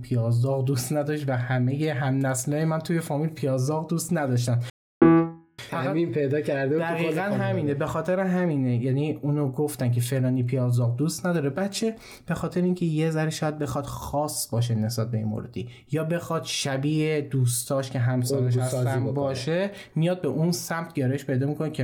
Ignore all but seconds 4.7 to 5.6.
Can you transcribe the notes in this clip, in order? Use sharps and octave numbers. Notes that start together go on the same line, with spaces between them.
E3